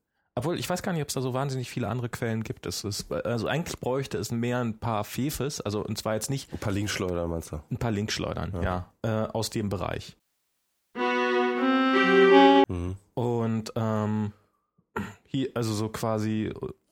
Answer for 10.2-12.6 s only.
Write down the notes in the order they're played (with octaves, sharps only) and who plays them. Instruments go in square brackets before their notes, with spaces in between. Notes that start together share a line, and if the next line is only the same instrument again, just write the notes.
[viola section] B3 F#4
[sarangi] C4
[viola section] F#3 G4
[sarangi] C#4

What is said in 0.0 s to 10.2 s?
obwohl ich weiß gar nicht, ob es da so wahnsinnig viele andere Quellen gibt. Es ist, also eigentlich bräuchte es mehr ein paar Fefes, also und zwar jetzt nicht Ein paar Linkschleudern meinst du? ein paar Linkschleudern, ja, äh, aus dem Bereich.